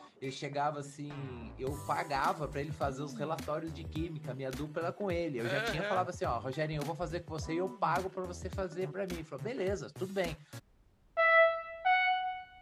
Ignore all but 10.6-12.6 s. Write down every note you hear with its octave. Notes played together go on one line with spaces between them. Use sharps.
E5
F#5